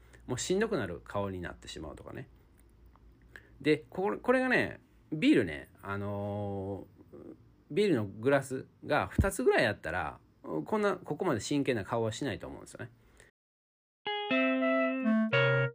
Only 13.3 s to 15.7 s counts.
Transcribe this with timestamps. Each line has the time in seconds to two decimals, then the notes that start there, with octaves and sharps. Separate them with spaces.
14.07 G#4
14.31 C4 E5
14.61 E5
15.04 A3
15.33 C3 A#4 C#5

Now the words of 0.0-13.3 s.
もうしんどくなる顔になってしまうとかね。で、これこれがね、ビールね、あのー、ビールのグラスが2つぐらいあったら、こんな、ここまで真剣な顔はしないと思うんですよね。